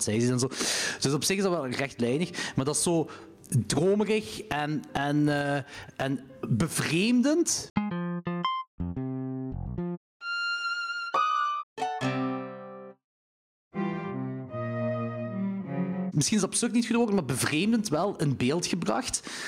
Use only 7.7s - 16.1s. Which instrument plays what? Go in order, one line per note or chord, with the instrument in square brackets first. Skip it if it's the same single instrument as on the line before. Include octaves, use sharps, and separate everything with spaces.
[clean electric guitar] G#3
F3
F3
C6
[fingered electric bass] F2
C3
F1
B1
F3
[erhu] F6
[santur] D6 D#6 [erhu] F#6
[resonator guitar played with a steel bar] A4 A#4 F#5
C3 G3 C4
[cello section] E3 G3 F4 G4
C3
A#2 A#3 D#5
G3
C#3 F3 F#3